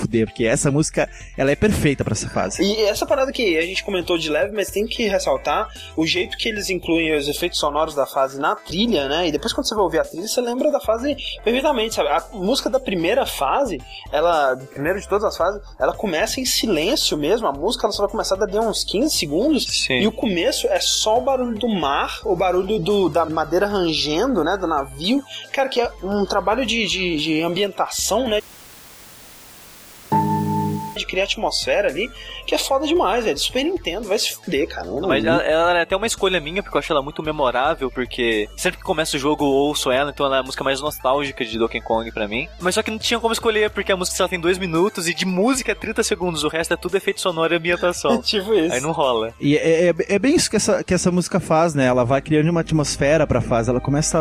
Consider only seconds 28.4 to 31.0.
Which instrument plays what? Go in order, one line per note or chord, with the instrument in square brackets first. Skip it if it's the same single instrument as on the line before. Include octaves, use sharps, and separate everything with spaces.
[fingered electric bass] G2 D#3 G#3 [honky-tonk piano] A5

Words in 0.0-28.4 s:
fuder, porque essa música ela é perfeita pra essa fase. E essa parada que a gente comentou de leve, mas tem que ressaltar o jeito que eles incluem os efeitos sonoros da fase na trilha, né? E depois quando você vai ouvir a trilha, você lembra da fase perfeitamente, sabe? A música da primeira fase, ela, primeiro de todas as fases, ela começa em silêncio mesmo. A música ela só vai começar daqui a uns 15 segundos. Sim. E o começo é só o barulho do mar, o barulho do, da madeira rangendo, né? Do navio. Cara, que é um trabalho de, de, de ambientação, né?